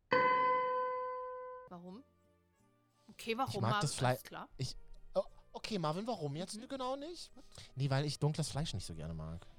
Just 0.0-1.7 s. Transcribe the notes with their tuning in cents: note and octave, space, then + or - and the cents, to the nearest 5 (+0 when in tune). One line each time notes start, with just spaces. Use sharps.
B4 +40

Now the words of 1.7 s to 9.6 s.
Warum? Okay, warum? Ich mag das Marvin? Fleisch. Klar. Ich, oh, okay, Marvin, warum jetzt Mhm. genau nicht? Nee, weil ich dunkles Fleisch nicht so gerne mag.